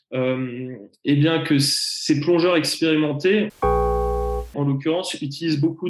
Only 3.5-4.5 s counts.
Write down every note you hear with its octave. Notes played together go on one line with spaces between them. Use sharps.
A#1 G#4 B4 G5 C#6